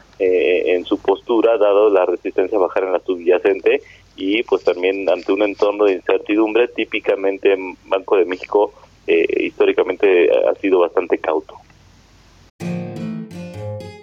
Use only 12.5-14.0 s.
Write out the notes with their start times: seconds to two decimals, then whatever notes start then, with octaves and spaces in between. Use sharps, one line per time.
12.60 A2 D3 F3 G#3 A#3 D#4
12.96 D#3 E3 A3
13.31 F3 D4 F4
13.54 G#2
13.80 G#4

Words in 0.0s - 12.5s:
eh, en su postura, dado la resistencia a bajar en la subyacente y pues también ante un entorno de incertidumbre, típicamente Banco de México históricamente ha sido bastante cauto.